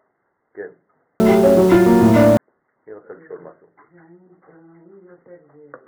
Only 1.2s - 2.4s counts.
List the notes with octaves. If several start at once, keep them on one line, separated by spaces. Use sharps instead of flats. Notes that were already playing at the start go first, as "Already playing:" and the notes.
Already playing: F#3 A3
G4
C#4
F#3
F4
A#3
A2
D4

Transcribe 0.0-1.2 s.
כן,